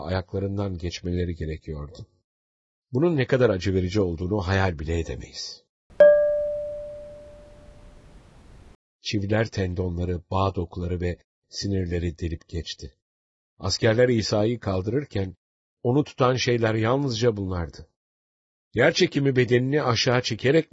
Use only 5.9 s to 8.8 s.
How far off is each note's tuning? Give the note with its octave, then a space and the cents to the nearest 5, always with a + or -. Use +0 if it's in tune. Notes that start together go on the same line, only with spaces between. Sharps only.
D5 +10